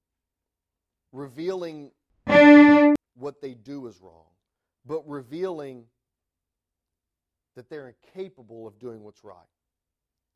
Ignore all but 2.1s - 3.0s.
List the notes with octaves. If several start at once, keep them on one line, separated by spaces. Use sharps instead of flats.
D4